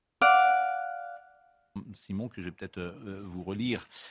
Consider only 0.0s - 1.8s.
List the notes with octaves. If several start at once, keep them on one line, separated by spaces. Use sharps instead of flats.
D5 F5 F#5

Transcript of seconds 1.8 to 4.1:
Simon que je vais peut-être euh, vous relire